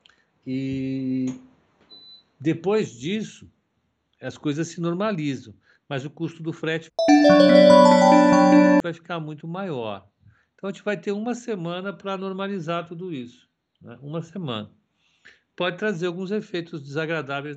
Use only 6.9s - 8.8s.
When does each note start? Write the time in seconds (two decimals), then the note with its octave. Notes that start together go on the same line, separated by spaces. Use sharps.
6.99 E5
7.08 D4 F#5
7.24 D5
7.29 F#3
7.40 C#5
7.49 B3
7.55 D5
7.70 F#3 B5
7.85 A5
7.91 B3
8.02 G5
8.12 D4
8.32 F#3 G5
8.52 D4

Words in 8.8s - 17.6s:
vai ficar muito maior. Então a gente vai ter uma semana para normalizar tudo isso, né? uma semana. Pode trazer alguns efeitos desagradáveis